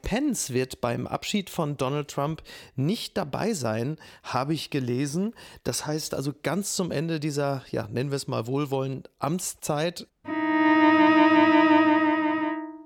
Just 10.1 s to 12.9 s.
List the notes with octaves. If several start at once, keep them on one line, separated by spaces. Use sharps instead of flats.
D#4 E4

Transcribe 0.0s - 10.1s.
Pence wird beim Abschied von Donald Trump nicht dabei sein, habe ich gelesen. Das heißt also ganz zum Ende dieser, ja, nennen wir es mal wohlwollend, Amtszeit,